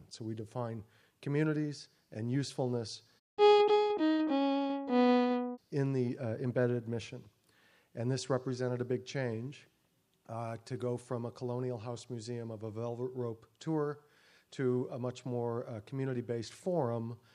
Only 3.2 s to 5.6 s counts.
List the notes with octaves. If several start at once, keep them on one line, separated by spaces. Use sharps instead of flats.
G#4
G#4
D#4
C#4
B3